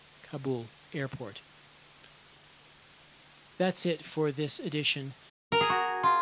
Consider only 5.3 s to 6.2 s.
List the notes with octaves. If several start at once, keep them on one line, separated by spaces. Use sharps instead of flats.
A#4
G#4
F#4
F4